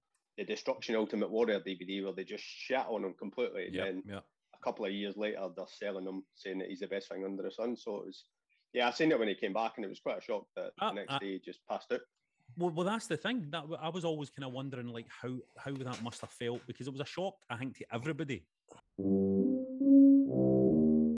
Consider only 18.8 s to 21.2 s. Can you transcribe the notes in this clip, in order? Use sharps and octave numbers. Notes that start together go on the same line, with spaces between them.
G2
C4
C#4
C2
D#2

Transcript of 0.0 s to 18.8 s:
the Destruction Ultimate Warrior DVD where they just shat on him completely, Yeah, then yeah. a couple of years later they're selling him, saying that he's the best thing under the sun. So it was, yeah, I seen it when he came back, and it was quite a shock that Ah, the next ah. day he just passed out. Well, well, that's the thing. That I was always kind of wondering, like how how that must have felt because it was a shock, I think, to everybody,